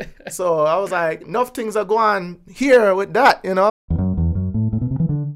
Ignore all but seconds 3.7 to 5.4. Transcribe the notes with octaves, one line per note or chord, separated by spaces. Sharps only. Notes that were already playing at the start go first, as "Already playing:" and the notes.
E2
F#2
E2
F#2
A2
A2
B2
C3
E3
D3